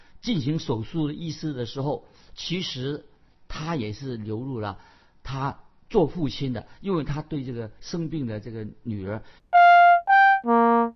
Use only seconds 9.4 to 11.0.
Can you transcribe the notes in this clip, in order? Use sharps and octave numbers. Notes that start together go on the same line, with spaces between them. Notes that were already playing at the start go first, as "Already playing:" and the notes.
F5
G5
A#3